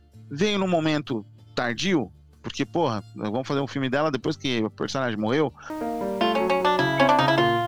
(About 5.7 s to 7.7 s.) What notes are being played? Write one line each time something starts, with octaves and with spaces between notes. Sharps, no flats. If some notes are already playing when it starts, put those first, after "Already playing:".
Already playing: D#4
A#3
G3
A3 F4
F#3 C#4
C#4
F#3 D4
C#3 E4
C4 C#4
D4
C#3 D#4
E4
A#2 F4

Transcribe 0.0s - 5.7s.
veio num momento tardio, porque porra, vamos fazer um filme dela depois que o personagem morreu,